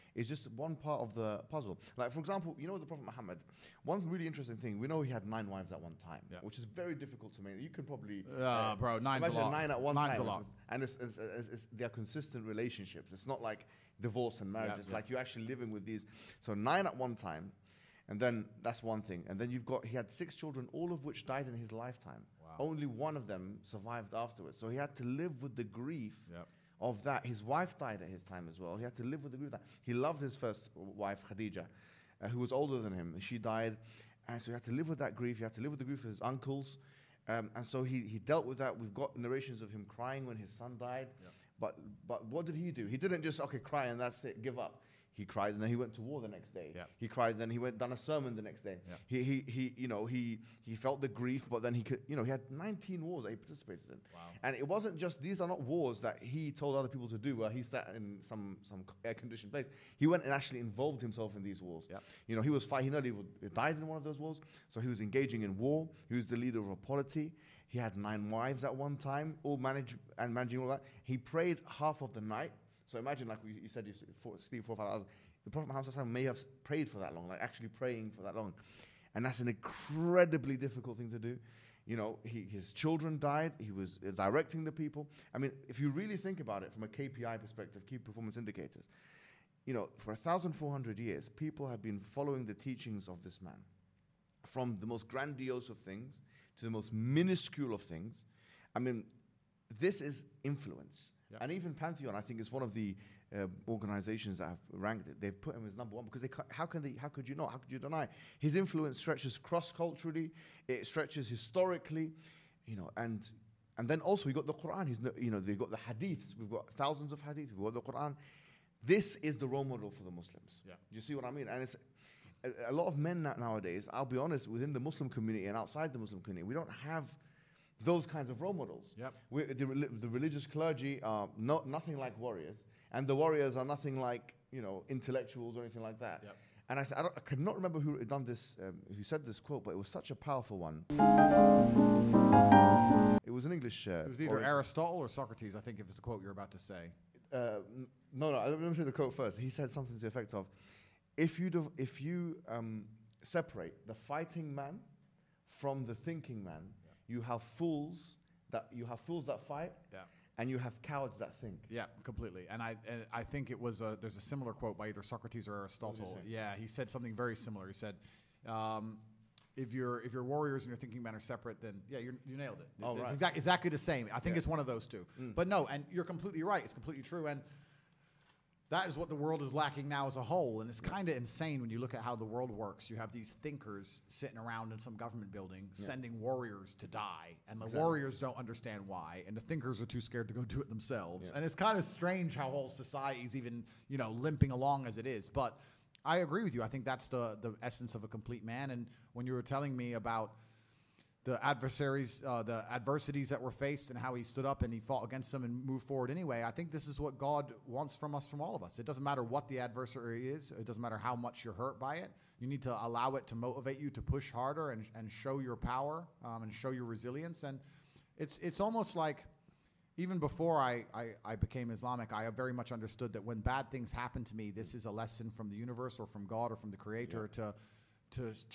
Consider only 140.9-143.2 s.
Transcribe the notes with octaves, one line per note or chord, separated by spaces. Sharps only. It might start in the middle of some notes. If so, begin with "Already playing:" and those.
Already playing: D3
G#3 C4 D#4 F5 G#5
D3 D#5 G5
D5 F5
G#3 C4
A#2
G#3 D4
A#2
G3 C4 D#4
G#2 F5 G#5
G3 D4 G5 A#5
A#2
G#3 D4